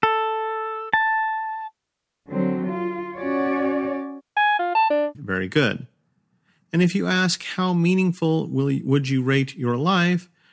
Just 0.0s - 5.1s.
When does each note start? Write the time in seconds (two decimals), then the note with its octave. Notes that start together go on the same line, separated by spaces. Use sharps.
0.03 A4
0.93 A5
2.29 D3 F#3 C4
2.69 F4
3.17 C#4 F#4 C#5 D5
4.37 G#5
4.59 F4
4.75 A5
4.90 D4